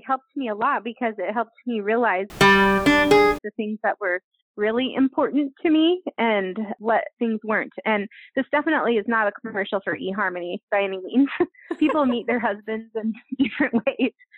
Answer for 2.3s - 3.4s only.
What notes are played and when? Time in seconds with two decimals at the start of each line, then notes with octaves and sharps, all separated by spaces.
2.41 G3
2.86 D4
3.11 G#4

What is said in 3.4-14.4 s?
the things that were really important to me and what things weren't. And this definitely is not a commercial for eHarmony by any means. People meet their husbands in different ways.